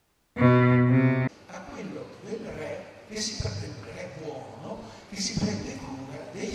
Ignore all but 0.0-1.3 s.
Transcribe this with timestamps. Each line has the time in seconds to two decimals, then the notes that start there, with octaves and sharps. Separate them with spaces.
0.38 B2
0.88 C3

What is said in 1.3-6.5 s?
a quello del re che si prende, il re buono, che si prende cura dei